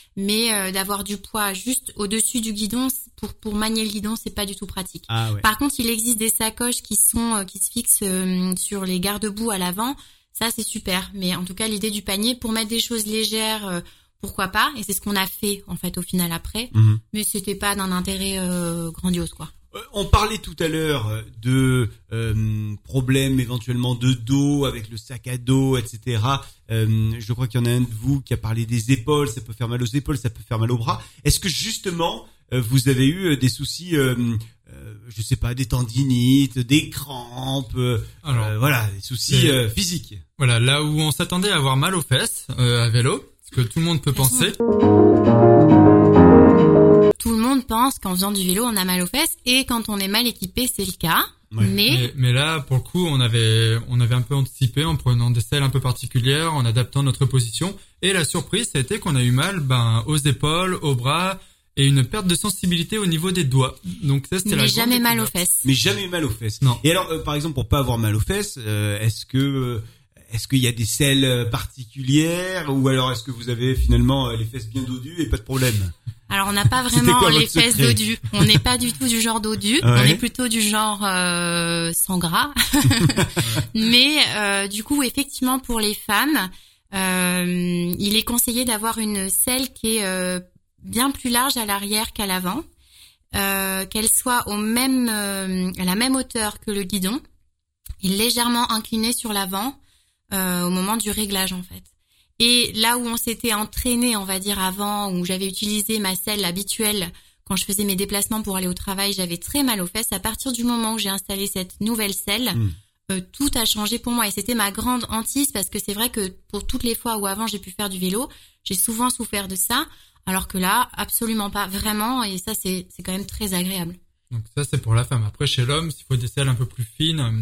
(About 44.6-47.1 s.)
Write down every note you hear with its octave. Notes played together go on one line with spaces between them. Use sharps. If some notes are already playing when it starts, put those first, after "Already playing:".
Already playing: A#3
G#3
G#2
F4
G#3
A#2
F4
D#3
G#2
G#3
D#3
F2
A#3
G#3
D#3
D#4
G#3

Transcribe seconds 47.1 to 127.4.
Tout le monde pense qu'en faisant du vélo, on a mal aux fesses, et quand on est mal équipé, c'est le cas. Ouais. Mais, Mais, mais là, pour le coup, on avait, on avait un peu anticipé en prenant des selles un peu particulières, en adaptant notre position. Et la surprise, ça a été qu'on a eu mal, ben, aux épaules, aux bras, et une perte de sensibilité au niveau des doigts. Donc ça, c'était la mais jamais mal aux fesses. mais jamais mal aux fesses. Non. Et alors, euh, par exemple, pour pas avoir mal aux fesses, euh, est-ce que euh, est-ce qu'il y a des selles euh, particulières ou alors est-ce que vous avez finalement les fesses bien dodues et pas de problème? Alors on n'a pas vraiment quoi les fesses dodues. On n'est pas du tout du genre dodu. Ouais. On est plutôt du genre euh, sans gras. Mais euh, du coup, effectivement, pour les femmes, euh, il est conseillé d'avoir une selle qui est euh, bien plus large à l'arrière qu'à l'avant, euh, qu'elle soit au même euh, à la même hauteur que le guidon et légèrement inclinée sur l'avant euh, au moment du réglage en fait. Et là où on s'était entraîné, on va dire avant, où j'avais utilisé ma selle habituelle quand je faisais mes déplacements pour aller au travail, j'avais très mal aux fesses. À partir du moment où j'ai installé cette nouvelle selle, Mm. euh, tout a changé pour moi et c'était ma grande hantise parce que c'est vrai que pour toutes les fois où avant j'ai pu faire du vélo, j'ai souvent souffert de ça, alors que là, absolument pas, vraiment. Et ça, c'est c'est quand même très agréable. Donc ça, c'est pour la femme. Après, chez l'homme, il faut des selles un peu plus fines.